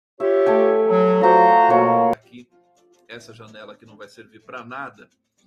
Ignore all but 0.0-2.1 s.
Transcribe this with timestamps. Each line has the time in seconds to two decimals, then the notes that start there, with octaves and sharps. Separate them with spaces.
0.20 F4 G4 C#5 E5
0.46 A3 G5 G#5
0.88 F#3
1.21 F4 F#4 C5 D5 A#5
1.70 B2 A#3 C#5 C6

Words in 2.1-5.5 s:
aqui essa janela que não vai servir para nada.